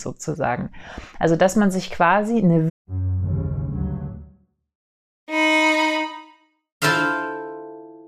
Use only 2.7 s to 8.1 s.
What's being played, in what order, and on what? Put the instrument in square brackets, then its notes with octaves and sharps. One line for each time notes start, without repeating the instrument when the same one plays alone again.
[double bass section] F#2
A1 D#2 C#3
D2 G2 F#3
[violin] D#4 B5
[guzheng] E4 F4 A4 C5 E5 F5